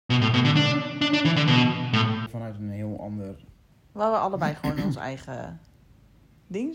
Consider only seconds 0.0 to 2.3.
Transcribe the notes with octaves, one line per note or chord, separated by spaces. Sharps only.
B2
A2
B2
D3
D4
D4
D4
E3
D3
B2
A2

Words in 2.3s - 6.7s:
vanuit een heel ander... Waar we allebei gewoon in ons eigen ding